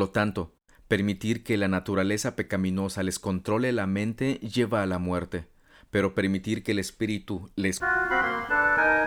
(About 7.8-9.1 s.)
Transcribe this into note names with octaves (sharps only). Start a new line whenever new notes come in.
F4 F#4
C4 F#4 F5 B5
A#3 C6
D4 A4 B4 A5
D#4 A#4 G#5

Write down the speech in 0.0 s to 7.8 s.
lo tanto, permitir que la naturaleza pecaminosa les controle la mente lleva a la muerte, pero permitir que el Espíritu les